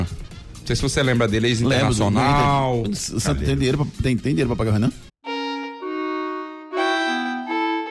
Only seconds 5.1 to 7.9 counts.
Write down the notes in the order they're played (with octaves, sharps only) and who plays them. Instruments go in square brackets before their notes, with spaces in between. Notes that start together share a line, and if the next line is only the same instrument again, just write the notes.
[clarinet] C#4 [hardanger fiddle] A#4
[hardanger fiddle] D#4 [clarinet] F#4
[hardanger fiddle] E4 G5 [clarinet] F#4
[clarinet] B3
[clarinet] E4 [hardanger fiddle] A4